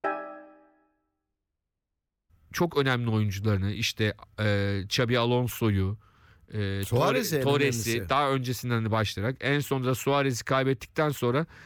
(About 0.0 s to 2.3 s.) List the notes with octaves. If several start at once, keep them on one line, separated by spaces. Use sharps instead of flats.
D#4 G4 D5 E5 G5 G#5